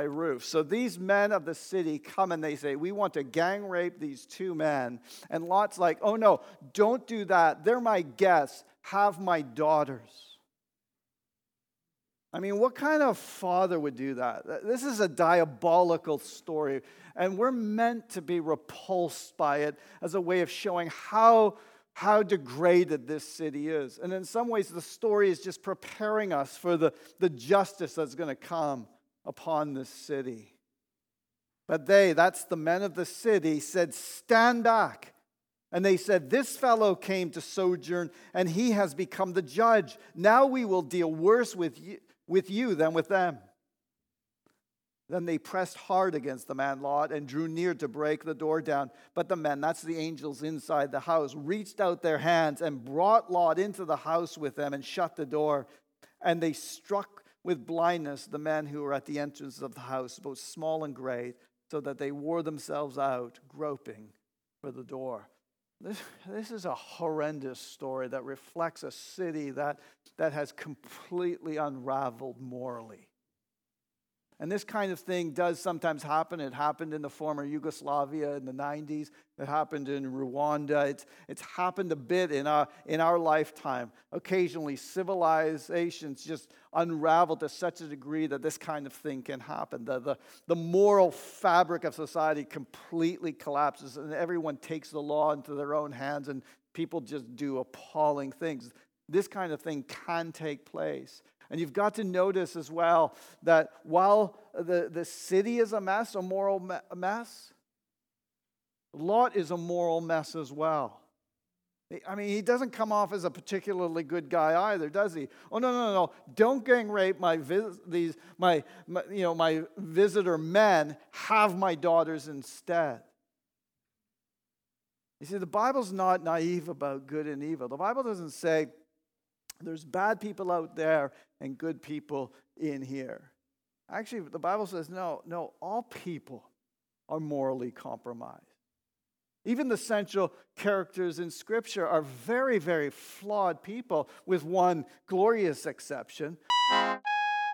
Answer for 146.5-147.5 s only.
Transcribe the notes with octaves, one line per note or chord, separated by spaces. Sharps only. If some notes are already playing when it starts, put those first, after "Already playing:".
Already playing: B5
G#3 C4 F4
G#5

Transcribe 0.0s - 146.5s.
roof. So these men of the city come and they say, We want to gang rape these two men. And Lot's like, Oh no, don't do that. They're my guests. have my daughters. I mean, what kind of father would do that? This is a diabolical story, and we're meant to be repulsed by it as a way of showing how, how degraded this city is. And in some ways, the story is just preparing us for the, the justice that's going to come upon this city. But they, that's the men of the city, said, Stand back. And they said, This fellow came to sojourn, and he has become the judge. Now we will deal worse with you with you than with them. Then they pressed hard against the man Lot and drew near to break the door down. But the men, that's the angels inside the house, reached out their hands and brought Lot into the house with them and shut the door. And they struck with blindness the men who were at the entrance of the house, both small and great, so that they wore themselves out, groping for the door. This, this is a horrendous story that reflects a city that, that has completely unraveled morally. And this kind of thing does sometimes happen. It happened in the former Yugoslavia in the 90s. It happened in Rwanda. It's, it's happened a bit in our, in our lifetime. Occasionally, civilizations just unravel to such a degree that this kind of thing can happen. The, the, the moral fabric of society completely collapses, and everyone takes the law into their own hands, and people just do appalling things. This kind of thing can take place. And you've got to notice as well that while the, the city is a mess, a moral mess, Lot is a moral mess as well. I mean, he doesn't come off as a particularly good guy either, does he? Oh no, no, no! Don't gang rape my vis- these my, my you know my visitor men. Have my daughters instead. You see, the Bible's not naive about good and evil. The Bible doesn't say there's bad people out there and good people in here. Actually, the Bible says no, no, all people are morally compromised. Even the central characters in Scripture are very, very flawed people, with one glorious exception.